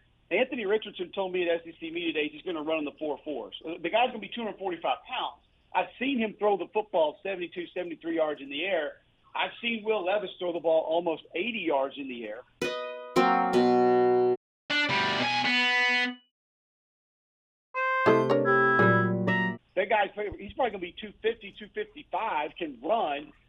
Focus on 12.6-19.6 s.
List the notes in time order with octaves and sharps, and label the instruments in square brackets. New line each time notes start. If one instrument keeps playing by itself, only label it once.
[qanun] B4 D#5
F#3 A#3 C4
B2 B4
[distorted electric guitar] D4
D2 G3
B2 G#5
B3
[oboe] C5
[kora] C3 A3 [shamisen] E4 A4 D#5 [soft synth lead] G6
[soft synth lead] D4 [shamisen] A#4 C#5
[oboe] E4 [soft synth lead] G4
[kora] A#2 G3 [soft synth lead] F#3 [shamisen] G#4
[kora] D5 E5 [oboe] A#5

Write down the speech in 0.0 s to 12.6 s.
Anthony Richardson told me at SEC Media Days he's going to run in the four fours. Uh, the guy's going to be 245 pounds. I've seen him throw the football 72, 73 yards in the air. I've seen Will Levis throw the ball almost 80 yards in the air.